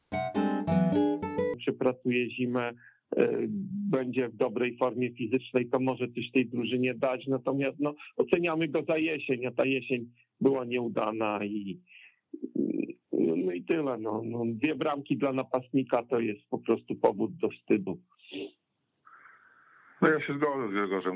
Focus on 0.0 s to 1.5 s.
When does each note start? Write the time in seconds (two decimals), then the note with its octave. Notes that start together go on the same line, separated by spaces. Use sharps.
0.12 C3 F#5
0.34 G3 G#3 C4 D4 A4
0.67 E3 F#3 B3
0.92 D4 G#4
1.22 A4
1.38 B4